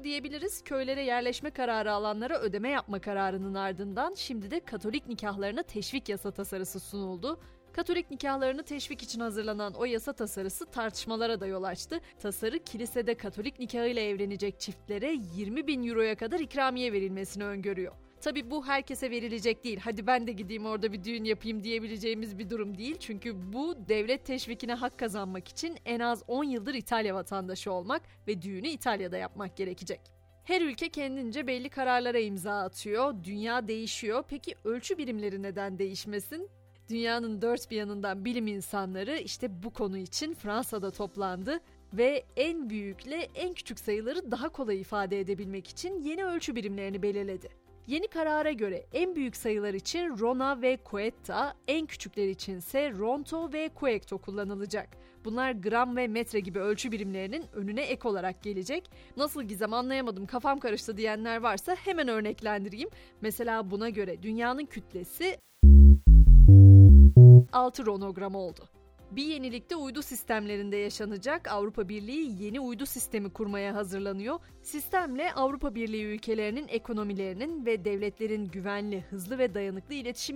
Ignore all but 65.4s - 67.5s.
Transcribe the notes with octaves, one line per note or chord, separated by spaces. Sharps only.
C#2
G#1
F1
G2
C#2
B2